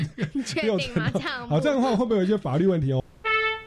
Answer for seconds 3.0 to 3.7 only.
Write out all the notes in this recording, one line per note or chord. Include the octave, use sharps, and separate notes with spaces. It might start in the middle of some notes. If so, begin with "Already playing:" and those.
A4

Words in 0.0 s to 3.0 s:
确定吗？成这样好，这样的话会不会有一些法律问题哦？